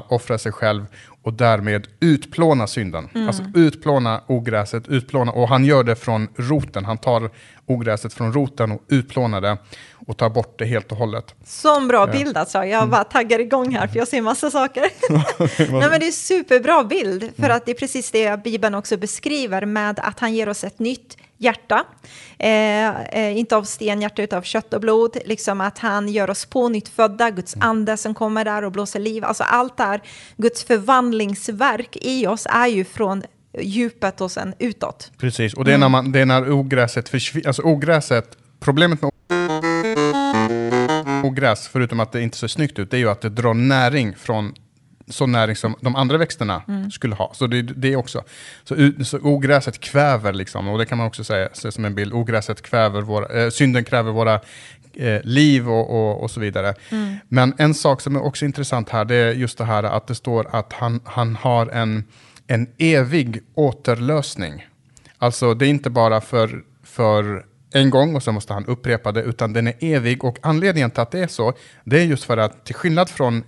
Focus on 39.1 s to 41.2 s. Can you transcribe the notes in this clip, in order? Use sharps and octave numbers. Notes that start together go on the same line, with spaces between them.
F3
D#3
E3
A3
D3
C#4
A2
A#2
B2
D#3
C#3